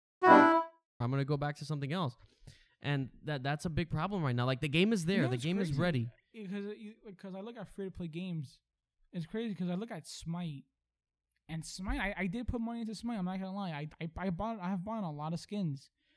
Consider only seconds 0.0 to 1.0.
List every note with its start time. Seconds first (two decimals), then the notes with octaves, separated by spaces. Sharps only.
0.23 F#4
0.27 B2 G3 D4 E4